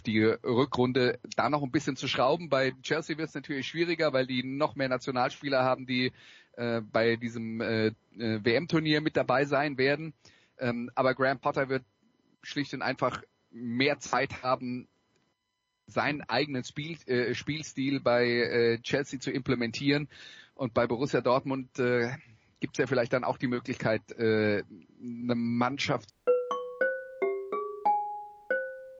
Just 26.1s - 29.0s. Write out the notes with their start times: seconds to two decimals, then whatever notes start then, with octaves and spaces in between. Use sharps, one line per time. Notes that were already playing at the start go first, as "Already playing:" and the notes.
26.27 B4
26.51 C#6
26.81 C5
27.22 G4
27.52 G#4
27.85 G#5
28.50 C5